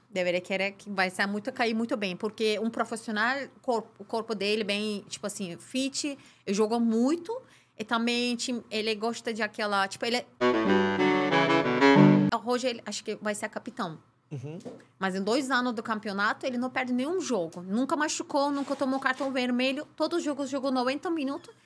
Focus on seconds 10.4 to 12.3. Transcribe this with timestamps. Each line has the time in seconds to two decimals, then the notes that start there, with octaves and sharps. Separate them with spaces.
10.41 B2
10.52 A2
10.65 G2 G3 D4 F#4
10.97 D3 F#3
11.30 C#3 E3
11.47 C#3 E3
11.63 B2 D3
11.79 C#3
11.96 B2 D3 G3 D4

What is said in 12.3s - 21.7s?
hoje ele acho que vai ser capitão. Mas em dois anos do campeonato, ele não perde nenhum jogo. Nunca machucou, nunca tomou cartão vermelho. Todos os jogos jogou 90 minutos.